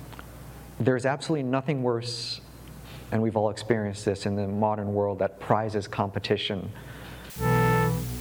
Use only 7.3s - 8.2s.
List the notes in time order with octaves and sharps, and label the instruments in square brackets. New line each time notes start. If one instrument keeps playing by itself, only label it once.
[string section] B1 [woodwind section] E3 [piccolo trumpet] A4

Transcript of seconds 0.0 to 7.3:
There's absolutely nothing worse, and we've all experienced this in the modern world that prizes competition,